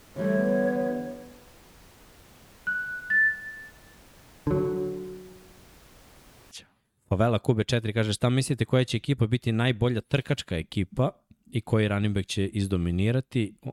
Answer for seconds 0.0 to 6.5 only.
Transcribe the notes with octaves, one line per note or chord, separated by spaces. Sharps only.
D3 E3 G3 A3 C#5
B3
F#6
A6
D3 F#3